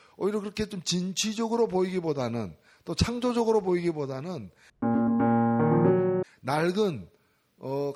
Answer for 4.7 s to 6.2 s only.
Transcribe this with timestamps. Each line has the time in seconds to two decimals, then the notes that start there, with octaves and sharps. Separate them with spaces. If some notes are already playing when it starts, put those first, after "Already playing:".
4.82 A#2
4.95 A#2
5.07 A#2
5.20 A#2
5.59 D#3
5.71 F3
5.85 F#3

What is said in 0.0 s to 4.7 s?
오히려 그렇게 좀 진취적으로 보이기보다는 또 창조적으로 보이기보다는